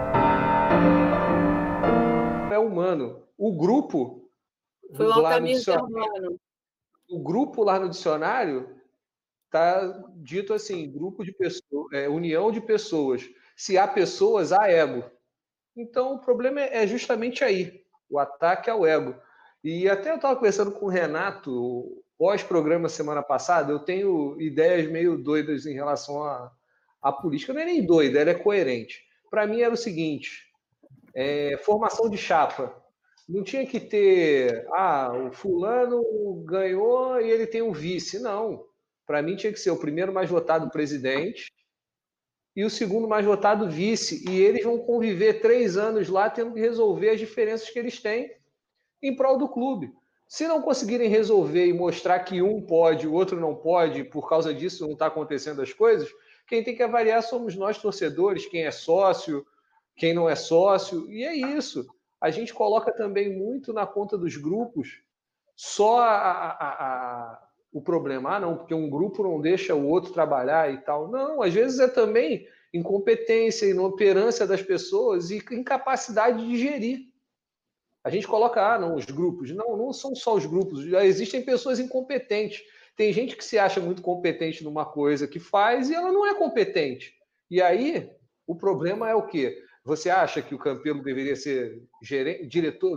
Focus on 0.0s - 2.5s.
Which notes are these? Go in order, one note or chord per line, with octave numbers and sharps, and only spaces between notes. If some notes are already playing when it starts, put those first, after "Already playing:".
Already playing: E1 E2 C3 C5 E5
E1 E2 C3
A1 G2 F3 D5
C5
C5
D5
A1 G2 F3
F2 E3 A#3 D5 F5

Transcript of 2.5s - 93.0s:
é humano. O grupo. Foi o humano. O grupo lá no dicionário está dito assim: grupo de pessoas, é, união de pessoas. Se há pessoas, há ego. Então o problema é justamente aí, o ataque ao ego. E até eu estava conversando com o Renato pós-programa semana passada, eu tenho ideias meio doidas em relação à, à política. Não é nem doida, ela é coerente. Para mim era o seguinte: é, formação de chapa. Não tinha que ter, ah, o fulano ganhou e ele tem um vice. Não. Para mim tinha que ser o primeiro mais votado presidente e o segundo mais votado vice. E eles vão conviver três anos lá tendo que resolver as diferenças que eles têm em prol do clube. Se não conseguirem resolver e mostrar que um pode, o outro não pode, por causa disso não está acontecendo as coisas, quem tem que avaliar somos nós, torcedores, quem é sócio, quem não é sócio, e é isso. A gente coloca também muito na conta dos grupos só a, a, a, o problema. Ah, não, porque um grupo não deixa o outro trabalhar e tal. Não, às vezes é também incompetência, inoperância das pessoas e incapacidade de gerir. A gente coloca, ah, não, os grupos. Não, não são só os grupos, já existem pessoas incompetentes. Tem gente que se acha muito competente numa coisa que faz e ela não é competente. E aí, o problema é o quê? Você acha que o Campelo deveria ser gerente, diretor,